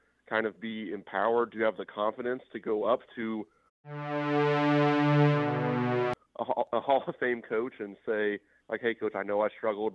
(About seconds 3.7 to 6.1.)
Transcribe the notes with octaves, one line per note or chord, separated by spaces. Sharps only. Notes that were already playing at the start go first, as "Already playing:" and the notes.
D3
D3
D3
B2
B2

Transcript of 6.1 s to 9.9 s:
a, a Hall of Fame coach and say, like, "Hey, coach, I know I struggled,